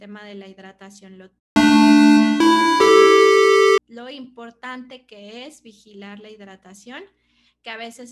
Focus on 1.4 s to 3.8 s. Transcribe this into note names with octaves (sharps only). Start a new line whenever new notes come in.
A3 D4
E4
G4 A4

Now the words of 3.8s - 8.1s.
lo, importante que es vigilar la hidratación, que a veces